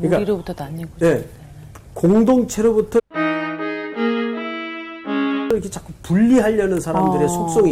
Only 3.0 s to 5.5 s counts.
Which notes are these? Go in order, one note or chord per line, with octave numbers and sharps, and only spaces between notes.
E3 D#4
D#4 G#4
A#3 G#4
E4
G#3 C#4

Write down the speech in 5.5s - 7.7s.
이렇게 자꾸 분리하려는 사람들의 아. 속성이